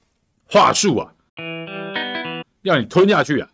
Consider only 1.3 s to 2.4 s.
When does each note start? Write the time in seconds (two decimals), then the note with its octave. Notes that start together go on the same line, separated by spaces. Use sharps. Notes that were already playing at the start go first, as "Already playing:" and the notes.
1.39 E3
1.67 G3
1.96 B3 D#4
2.15 E4
2.25 E3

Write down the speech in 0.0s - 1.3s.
话术啊，